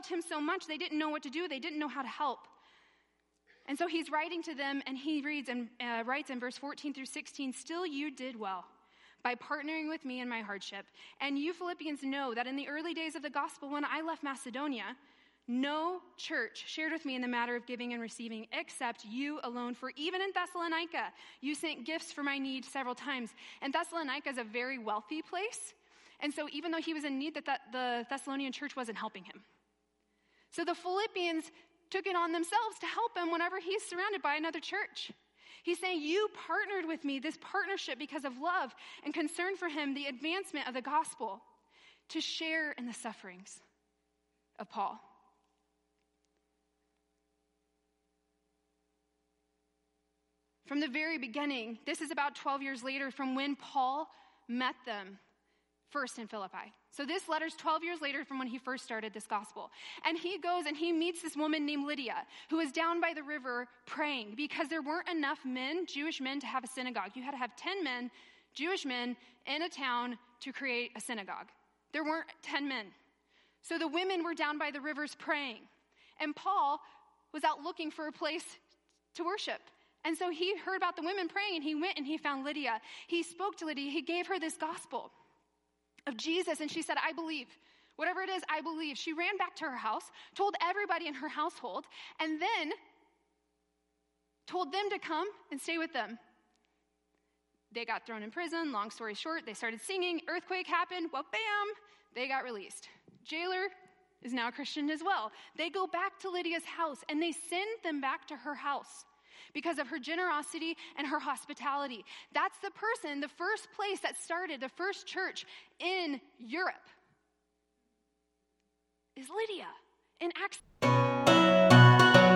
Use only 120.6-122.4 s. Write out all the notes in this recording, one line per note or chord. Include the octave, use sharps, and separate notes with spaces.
B2 C#4
F#3 E4
B2 F#4
F#4
F#3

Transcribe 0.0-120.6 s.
him so much, they didn't know what to do. They didn't know how to help. And so he's writing to them, and he reads and uh, writes in verse 14 through 16 Still, you did well by partnering with me in my hardship. And you Philippians know that in the early days of the gospel, when I left Macedonia, no church shared with me in the matter of giving and receiving except you alone. For even in Thessalonica, you sent gifts for my need several times. And Thessalonica is a very wealthy place. And so even though he was in need, that the Thessalonian church wasn't helping him. So the Philippians took it on themselves to help him whenever he's surrounded by another church. He's saying, You partnered with me, this partnership because of love and concern for him, the advancement of the gospel, to share in the sufferings of Paul. From the very beginning, this is about 12 years later from when Paul met them first in Philippi. So this letter's 12 years later from when he first started this gospel. And he goes and he meets this woman named Lydia, who is down by the river praying because there weren't enough men, Jewish men, to have a synagogue. You had to have 10 men, Jewish men, in a town to create a synagogue. There weren't 10 men. So the women were down by the rivers praying. And Paul was out looking for a place to worship. And so he heard about the women praying and he went and he found Lydia. He spoke to Lydia. He gave her this gospel of Jesus, and she said, I believe. Whatever it is, I believe. She ran back to her house, told everybody in her household, and then told them to come and stay with them. They got thrown in prison. Long story short, they started singing. Earthquake happened. Well, bam, they got released. Jailer is now a Christian as well. They go back to Lydia's house and they send them back to her house because of her generosity and her hospitality. That's the person, the first place that started the first church in Europe is Lydia in Acts